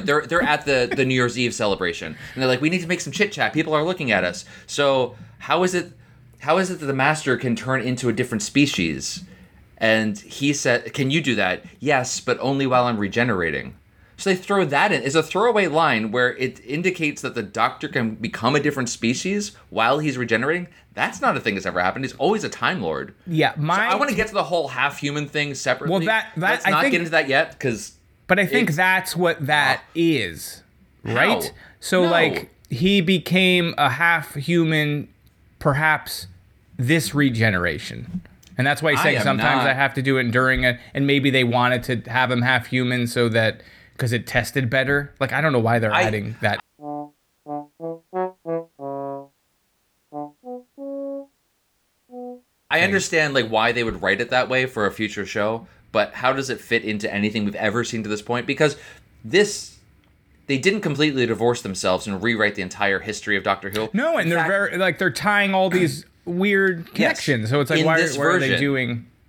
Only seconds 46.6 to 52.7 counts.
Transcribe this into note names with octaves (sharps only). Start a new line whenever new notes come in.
D3
D3
E3
F#3
E3
C#3
D3
B3
C#4
B3